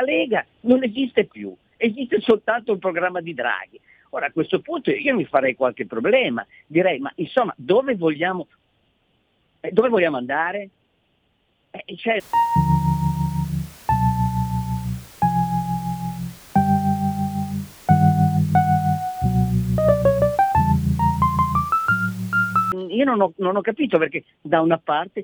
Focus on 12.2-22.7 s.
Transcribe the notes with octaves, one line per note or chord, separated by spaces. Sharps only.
A#5
D#2 D3 F3
C#2 B2 F#3 A5
C2 C3 F3 G#5
F#2 D3 G3 G5
G2 D#3 G3 F#5
F#5
C#2 B2 F#3
D#5
D5
C#5
D5
G5
E2 C#3 E3 G3 A5
A#5
C6
C6
D6
E6
A2 F#3 F6
F6
E6